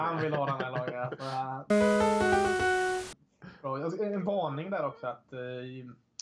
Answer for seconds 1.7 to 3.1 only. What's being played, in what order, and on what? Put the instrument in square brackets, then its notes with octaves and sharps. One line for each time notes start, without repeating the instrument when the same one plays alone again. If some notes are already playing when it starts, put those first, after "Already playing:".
Already playing: [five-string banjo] G#3
[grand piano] B4
A4
F#4
G4
F#4
F#4